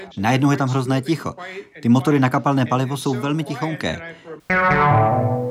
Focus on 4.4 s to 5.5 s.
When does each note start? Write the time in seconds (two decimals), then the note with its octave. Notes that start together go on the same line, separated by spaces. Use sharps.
4.50 F#3
4.70 D3
4.91 A2
5.11 B2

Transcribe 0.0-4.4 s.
najednou je tam hrozné ticho. Ty motory na kapalné palivo jsou velmi tichonké.